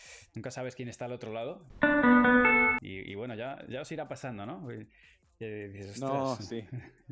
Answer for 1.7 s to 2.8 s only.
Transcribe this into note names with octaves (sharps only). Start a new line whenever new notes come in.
D4
B3
B3
A4